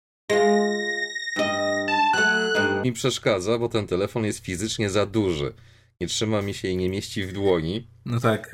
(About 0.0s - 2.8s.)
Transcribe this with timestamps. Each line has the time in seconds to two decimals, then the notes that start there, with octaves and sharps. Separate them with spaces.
0.30 G#3 F4 A#6
1.36 G2 D#5
1.88 A5
2.13 F#3 A3 F#6
2.55 G2 D#4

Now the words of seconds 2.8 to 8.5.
mi przeszkadza, bo ten telefon jest fizycznie za duży. Nie trzyma mi się i nie mieści w dłoni. No tak.